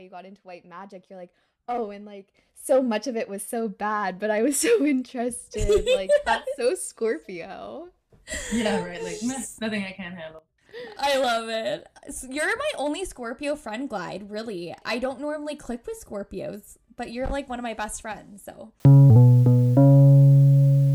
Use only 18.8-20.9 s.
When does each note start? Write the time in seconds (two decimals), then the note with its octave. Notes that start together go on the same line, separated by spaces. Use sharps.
18.85 C#3
19.10 A2
19.16 B2
19.46 B2
19.77 C#3